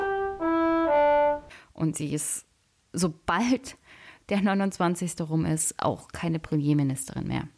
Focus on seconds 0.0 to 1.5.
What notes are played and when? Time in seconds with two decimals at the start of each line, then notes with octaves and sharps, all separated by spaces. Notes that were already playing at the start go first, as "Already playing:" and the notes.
Already playing: G4
0.41 E4
0.87 D4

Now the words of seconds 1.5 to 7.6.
und sie ist, sobald der 29. rum ist, auch keine Premierministerin mehr.